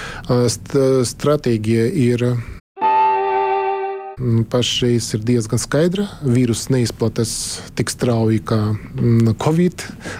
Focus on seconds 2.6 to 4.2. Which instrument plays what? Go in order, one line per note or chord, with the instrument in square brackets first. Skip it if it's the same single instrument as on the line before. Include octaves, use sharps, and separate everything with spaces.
[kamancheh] G4 [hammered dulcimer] D#5 A5